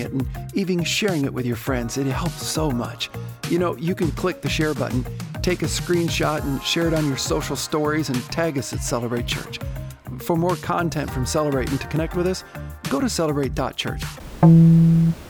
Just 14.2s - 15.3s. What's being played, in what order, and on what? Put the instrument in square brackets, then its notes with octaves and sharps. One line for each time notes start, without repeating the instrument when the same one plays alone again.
[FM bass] E3